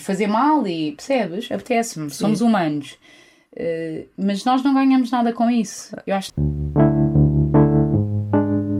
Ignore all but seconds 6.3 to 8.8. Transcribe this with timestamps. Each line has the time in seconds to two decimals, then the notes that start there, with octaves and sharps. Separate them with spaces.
6.37 D2
6.76 D3 A3 E4
7.16 D2
7.54 D3 A3 E4
7.94 G#2
8.33 G#3 D4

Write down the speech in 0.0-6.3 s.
e fazer mal e percebes? Apetece-me, somos humanos. Uh, mas nós não ganhamos nada com isso. Eu acho